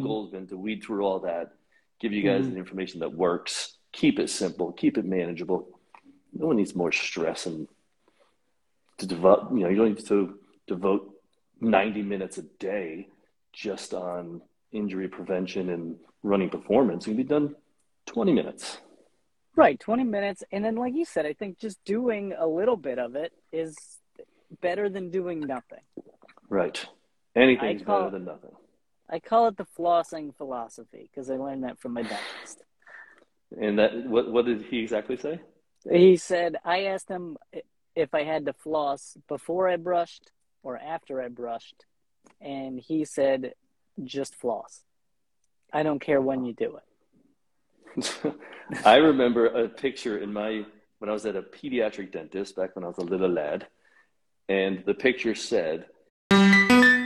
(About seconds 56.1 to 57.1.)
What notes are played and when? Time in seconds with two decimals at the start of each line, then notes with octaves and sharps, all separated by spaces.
56.31 G3
56.53 B6
56.70 B3
56.82 A6